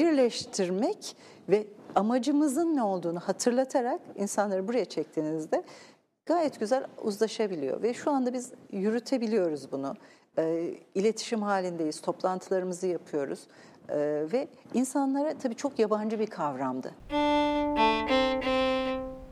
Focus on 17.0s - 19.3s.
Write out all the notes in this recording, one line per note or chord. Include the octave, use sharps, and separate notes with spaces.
D4
A3
C4
C4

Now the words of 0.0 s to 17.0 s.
birleştirmek ve amacımızın ne olduğunu hatırlatarak insanları buraya çektiğinizde gayet güzel uzlaşabiliyor ve şu anda biz yürütebiliyoruz bunu. E, iletişim halindeyiz, toplantılarımızı yapıyoruz. Ee, ve insanlara tabii çok yabancı bir kavramdı.